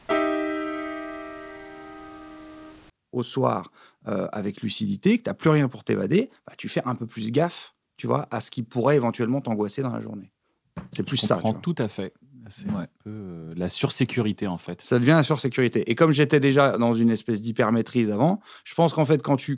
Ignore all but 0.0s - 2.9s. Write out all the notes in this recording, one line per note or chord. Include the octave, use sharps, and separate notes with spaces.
D#4 G4 E5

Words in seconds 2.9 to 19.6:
au soir euh, avec lucidité, que tu n'as plus rien pour t'évader, bah, tu fais un peu plus gaffe, tu vois, à ce qui pourrait éventuellement t'angoisser dans la journée. C'est plus Je ça. tu comprends tout à fait. C'est Ouais. un peu euh, la sursécurité, en fait. ça devient la sursécurité. Et comme j'étais déjà dans une espèce d'hyper-maîtrise avant, je pense qu'en fait, quand tu,